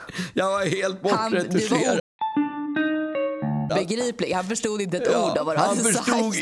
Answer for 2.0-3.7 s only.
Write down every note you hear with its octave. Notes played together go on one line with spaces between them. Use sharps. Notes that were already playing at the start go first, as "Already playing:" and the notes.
A5
D4
D#4
C#5
D2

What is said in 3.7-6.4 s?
obegriplig. Han förstod inte ett ord av vad du han hade förstod sagt.